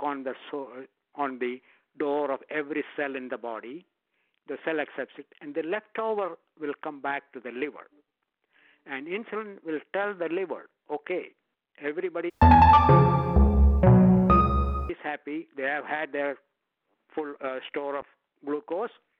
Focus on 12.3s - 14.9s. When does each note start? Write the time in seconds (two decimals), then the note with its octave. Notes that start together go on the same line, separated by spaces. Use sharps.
12.41 E2 A5
12.51 G#5
12.62 A5
12.73 D6
12.89 C#3 F3
13.36 C#2
13.83 B2 F#3
14.30 C#2 D#6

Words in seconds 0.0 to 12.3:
on the so- on the door of every cell in the body. The cell accepts it, and the leftover will come back to the liver. And insulin will tell the liver, okay, everybody